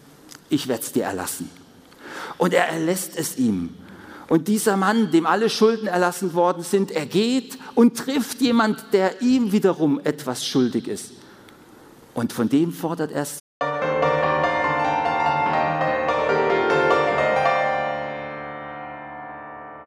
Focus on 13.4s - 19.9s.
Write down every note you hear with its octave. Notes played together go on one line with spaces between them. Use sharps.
D3 A#4 D5
D#2 A4 C5
D3 A#4 D5
D#2 A#4 D5
D#2 D5 F5
A#5
D3 A5 C6
A5
D3 G5 A#5
D#2 F5 A5
A#5
D3 F5 A5
D#2
D#5 G5
D#2
C5 D#5
D#2
D#2 A#4 D5
A4
D#2 G4 A#4
D#2 F4 A4
D3 A4 C5
D3 A#4 D5
D2 F5
C5 D#5
D2 G5
D5 F5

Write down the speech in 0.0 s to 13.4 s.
ich werde es dir erlassen. Und er erlässt es ihm. Und dieser Mann, dem alle Schulden erlassen worden sind, er geht und trifft jemand, der ihm wiederum etwas schuldig ist. Und von dem fordert er es